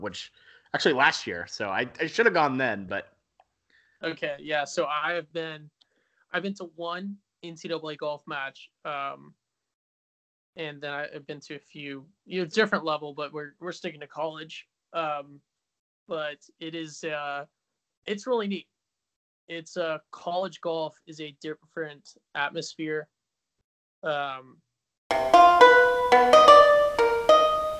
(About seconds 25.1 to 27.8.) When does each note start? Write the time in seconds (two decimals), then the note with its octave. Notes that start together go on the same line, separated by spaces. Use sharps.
25.11 C3
25.34 F4
25.61 B4
26.12 B3
26.33 D#5
26.48 D5
26.99 A#4
27.29 D#5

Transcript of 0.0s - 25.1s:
which actually last year. So I, I should have gone then, but okay, yeah. So I have been, I've been to one NCAA golf match, um, and then I've been to a few, you know, different level, but we're we're sticking to college. Um, but it is, uh, it's really neat it's uh college golf is a different atmosphere. Um,